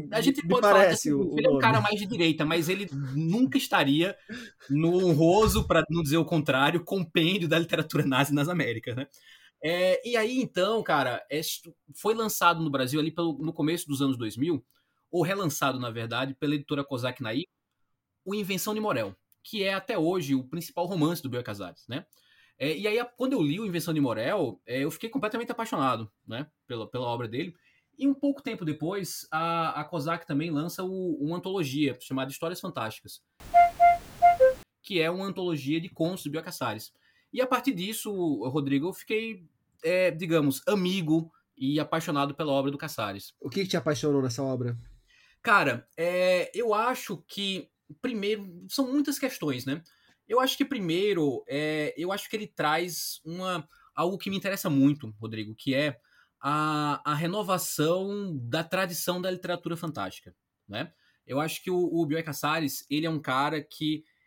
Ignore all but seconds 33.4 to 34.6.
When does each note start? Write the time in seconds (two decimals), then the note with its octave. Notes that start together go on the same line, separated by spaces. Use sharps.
33.54 F5
33.80 F5
34.22 F5
34.40 C5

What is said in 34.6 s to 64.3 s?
que é uma antologia de contos do Bioy Casares. E a partir disso, Rodrigo, eu fiquei, é, digamos, amigo e apaixonado pela obra do Casares. O que, que te apaixonou nessa obra? Cara, é, eu acho que, primeiro, são muitas questões, né? Eu acho que, primeiro, é, eu acho que ele traz uma, algo que me interessa muito, Rodrigo, que é a, a renovação da tradição da literatura fantástica, né? Eu acho que o, o Bioy Casares, ele é um cara que